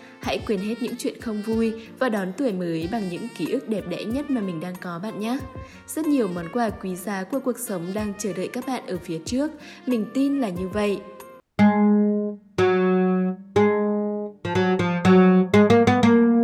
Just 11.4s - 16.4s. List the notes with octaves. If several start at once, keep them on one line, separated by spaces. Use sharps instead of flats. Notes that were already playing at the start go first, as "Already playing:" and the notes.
G#3
F#3
G#3
F3
F#3
F3
F#3
G#3
A#3
B3
A#3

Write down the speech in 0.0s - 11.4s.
Hãy quên hết những chuyện không vui và đón tuổi mới bằng những ký ức đẹp đẽ nhất mà mình đang có bạn nhé. Rất nhiều món quà quý giá của cuộc sống đang chờ đợi các bạn ở phía trước, mình tin là như vậy.